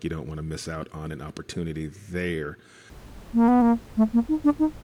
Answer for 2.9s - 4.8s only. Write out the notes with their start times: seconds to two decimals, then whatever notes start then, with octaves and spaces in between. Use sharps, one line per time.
3.34 A#3
3.48 B3
3.62 A#3
3.97 A3
4.13 A#3
4.29 D#4
4.44 D4
4.59 D#4